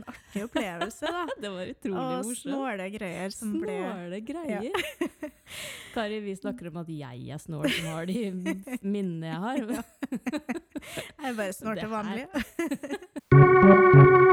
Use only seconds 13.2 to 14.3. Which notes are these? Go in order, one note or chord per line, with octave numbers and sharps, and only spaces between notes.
C#3 F#4
G3
C#3